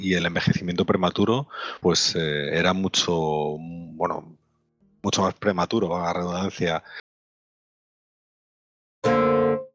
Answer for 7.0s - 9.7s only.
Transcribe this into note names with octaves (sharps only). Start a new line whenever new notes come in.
F#2 D3 A#3 C5